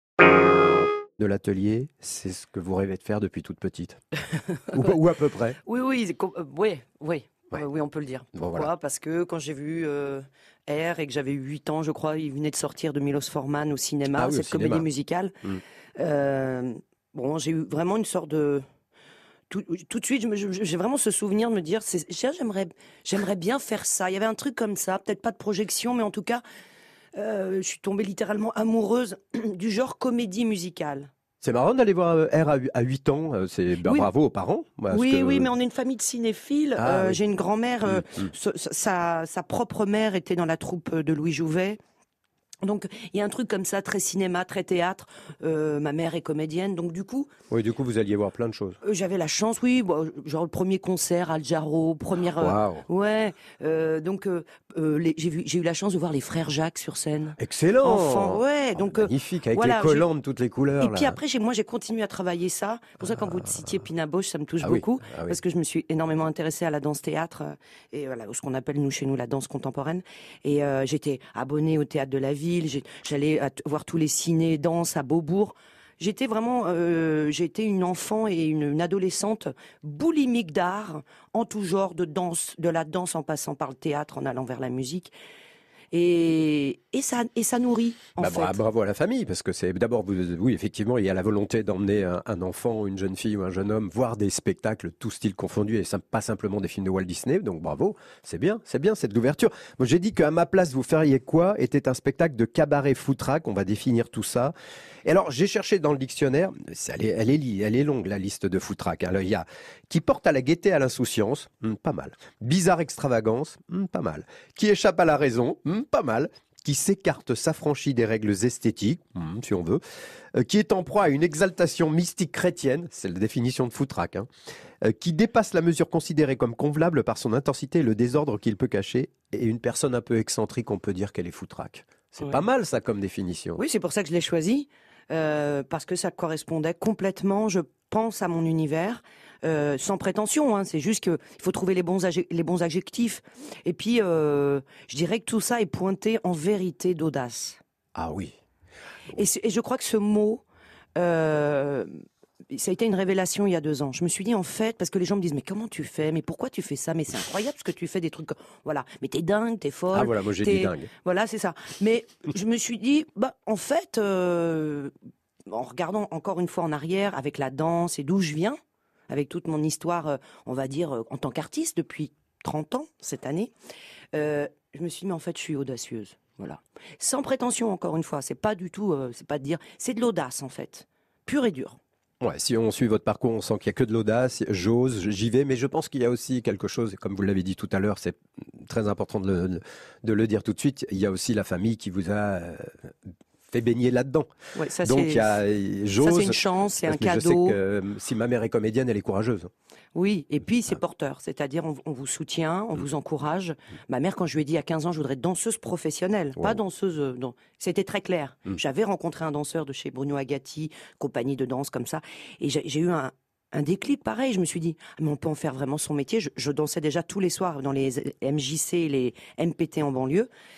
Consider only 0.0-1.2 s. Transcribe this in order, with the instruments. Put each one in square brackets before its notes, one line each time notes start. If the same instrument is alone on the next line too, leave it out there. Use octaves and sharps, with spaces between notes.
[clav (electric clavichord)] F#2 D#3 F3 [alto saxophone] G#4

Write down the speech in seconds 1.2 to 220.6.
de l'atelier, c'est ce que vous rêvez de faire depuis toute petite ou, à peu près? Oui, oui, euh, oui, oui. Euh, oui, on peut le dire. Pourquoi? Parce que quand j'ai vu euh, R et que j'avais 8 ans, je crois, il venait de sortir de Milos Forman au cinéma, ah cette comédie musicale. Hmm. Euh, bon, j'ai eu vraiment une sorte de tout, tout de suite, j'ai vraiment ce souvenir de me dire, j'aimerais, j'aimerais bien faire ça. Il y avait un truc comme ça, peut-être pas de projection, mais en tout cas, euh, je suis tombée littéralement amoureuse du genre comédie musicale. C'est marrant d'aller voir euh, R à 8 ans, euh, c'est ben, bravo aux parents. Oui, oui, mais on est une famille de cinéphiles. Ah j'ai une grand-mère, mm, mm. sa, sa propre mère était dans la troupe de Louis Jouvet. Donc il y a un truc comme ça, très cinéma, très théâtre. Euh, ma mère est comédienne, donc du coup. Oui, du coup vous alliez voir plein de choses. Euh, J'avais la chance, oui, bon, genre le premier concert Al Jarreau, première. Wow. Euh, ouais. Euh, donc euh, j'ai vu, j'ai eu la chance de voir les frères Jacques sur scène. Excellent. Enfant, ouais. Oh, donc magnifique avec les collants de toutes les couleurs. Et puis après, j'ai moi j'ai continué à travailler ça. Pour ça, quand vous citiez Pina Bausch, ça me touche ah beaucoup ah parce que je me suis énormément intéressée à la danse théâtre et voilà ce qu'on appelle nous chez nous la danse contemporaine. Et j'étais abonnée au théâtre de la ville. J'allais voir tous les ciné danse à Beaubourg. J'étais vraiment, euh, j'étais une enfant et une, adolescente boulimique d'art, en tout genre, de danse, de la danse en passant par le théâtre, en allant vers la musique et, et ça et ça nourrit en bah, fait. Bravo à la famille parce que c'est d'abord oui effectivement il y a la volonté d'emmener un, enfant, une jeune fille ou un jeune homme voir des spectacles tout style confondu et pas simplement des films de Walt Disney donc bravo c'est bien c'est bien cette ouverture. Moi j'ai dit qu'à ma place vous feriez quoi était un spectacle de cabaret foutraque on va définir tout ça. Et alors j'ai cherché dans le dictionnaire elle est elle est, elle est longue la liste de foutraque. Hein. Il y a qui porte à la gaieté à l'insouciance hmm, pas mal. Bizarre extravagance hmm, pas mal. Qui échappe à la raison hmm, pas mal, qui s'écarte, s'affranchit des règles esthétiques, hmm, si on veut, euh, qui est en proie à une exaltation mystique chrétienne, c'est la définition de foutraque, hein, euh, qui dépasse la mesure considérée comme convenable par son intensité et le désordre qu'il peut cacher, et une personne un peu excentrique, on peut dire qu'elle est foutraque. C'est pas mal ça comme définition. Oui, c'est pour ça que je l'ai choisi. Euh, parce que ça correspondait complètement, je pense, à mon univers, euh, sans prétention. Hein, c'est juste qu'il faut trouver les bons, les bons adjectifs. Et puis, euh, je dirais que tout ça est pointé en vérité d'audace. Ah oui. Et, et, je crois que ce mot, euh, ça a été une révélation il y a deux ans. Je me suis dit en fait, parce que les gens me disent mais comment tu fais, mais pourquoi tu fais ça, mais c'est incroyable ce que tu fais des trucs, voilà, mais t'es dingue, t'es folle. Ah voilà, moi j'ai dit dingue. Voilà, c'est ça. Mais je me suis dit bah en fait, euh, en regardant encore une fois en arrière avec la danse et d'où je viens, avec toute mon histoire, euh, on va dire euh, en tant qu'artiste depuis 30 ans cette année, euh, je me suis dit mais en fait je suis audacieuse. Voilà. Sans prétention encore une fois, c'est pas du tout, c'est pas de dire, c'est de l'audace en fait, pure et dure. Ouais, si on suit votre parcours, on sent qu'il y a que de l'audace, j'ose, j'y vais, mais je pense qu'il y a aussi quelque chose, comme vous l'avez dit tout à l'heure, c'est très important de le, dire tout de suite, il y a aussi la famille qui vous a fait baigner là-dedans. Ouais, ça Donc il y a j'ose. c'est une chance, c'est un cadeau. Je sais que euh, si ma mère est comédienne, elle est courageuse. Oui, et puis c'est porteur, c'est-à-dire on, vous soutient, on mm. vous encourage. Ma mère, quand je lui ai dit à 15 ans, je voudrais être danseuse professionnelle, pas danseuse. Euh, non, c'était très clair. Mm. J'avais rencontré un danseur de chez Bruno Agati, compagnie de danse comme ça, et j'ai eu un, un déclic pareil. Je me suis dit, ah, mais on peut en faire vraiment son métier. Je, dansais déjà tous les soirs dans les MJC, les MPT en banlieue,